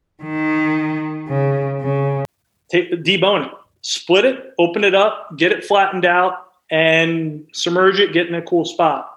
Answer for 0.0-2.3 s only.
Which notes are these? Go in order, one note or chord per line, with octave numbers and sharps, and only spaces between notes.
D#3
C#3
C#3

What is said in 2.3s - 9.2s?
take debone it, split it, open it up, get it flattened out, and submerge it. Get in a cool spot.